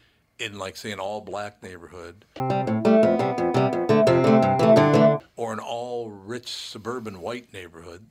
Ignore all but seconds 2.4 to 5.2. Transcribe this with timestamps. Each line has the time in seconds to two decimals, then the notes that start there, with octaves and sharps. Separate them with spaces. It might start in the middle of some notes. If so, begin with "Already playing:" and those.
Already playing: C3 C4
2.50 G3
2.67 A2
2.85 G3 A3
3.03 F2 B3
3.19 C3 G3
3.38 F2
3.54 C3 G3
3.73 F2
3.89 D3 A3
4.07 F2 C3 C4
4.24 D3 A3
4.42 G2
4.59 E3 A3
4.76 G2 D3 D4
4.93 E3 A3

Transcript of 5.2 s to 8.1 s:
or an all-rich suburban white neighborhood.